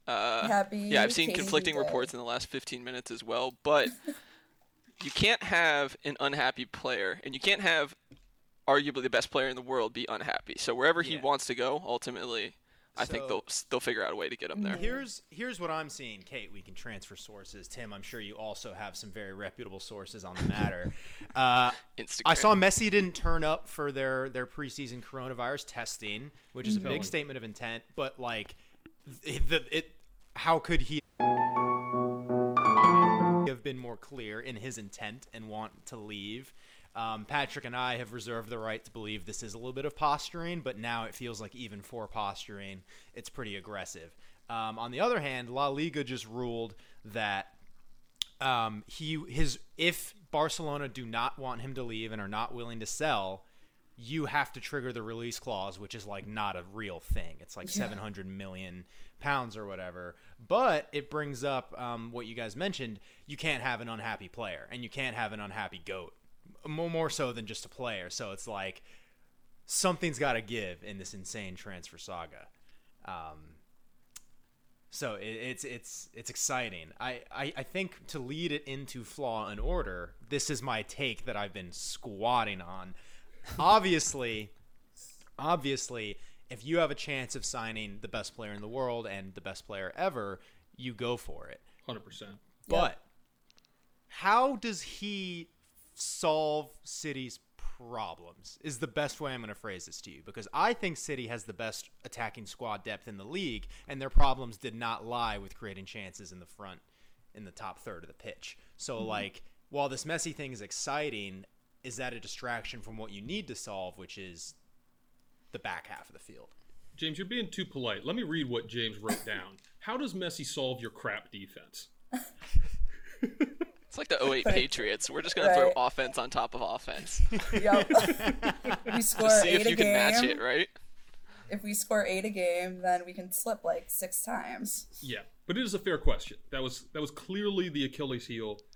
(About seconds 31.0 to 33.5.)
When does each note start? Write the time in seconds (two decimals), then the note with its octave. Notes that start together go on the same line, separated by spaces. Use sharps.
31.19 B2 G#5
31.37 A5
31.56 B2 C#6
31.93 B2
32.29 B2
32.57 D6
32.65 A2 C#6
32.77 B5
32.83 F3 C#6
33.01 A2 A5
33.20 F3